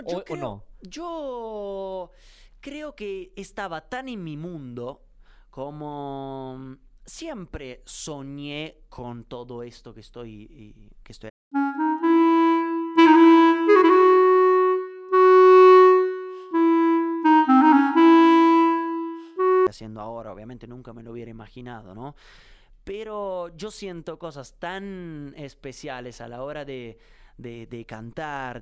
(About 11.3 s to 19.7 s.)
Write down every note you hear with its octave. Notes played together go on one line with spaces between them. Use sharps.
C#4
D#4
E4
E4
D#4
E4
G#4
F#4
E4
F#4
F#4
E4
D#4
C4
D#4
C#4
E4
F#4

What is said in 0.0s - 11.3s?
yo o- o creo, no? Yo creo que estaba tan en mi mundo como siempre soñé con todo esto que estoy, que estoy